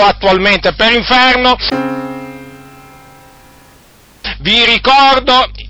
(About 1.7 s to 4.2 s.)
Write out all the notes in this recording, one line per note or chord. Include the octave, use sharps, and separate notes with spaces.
C#3 C4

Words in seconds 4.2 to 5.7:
vi ricordo,